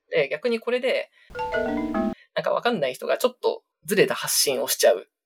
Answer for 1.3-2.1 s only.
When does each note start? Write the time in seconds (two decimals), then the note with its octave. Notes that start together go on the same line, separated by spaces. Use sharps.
1.35 B4 A5
1.52 B3 A4 A#4 D#5 E5
1.66 A#3 D4
1.77 D#4
1.94 G#3 A3 B3 F4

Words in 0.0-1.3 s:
で、逆にこれで、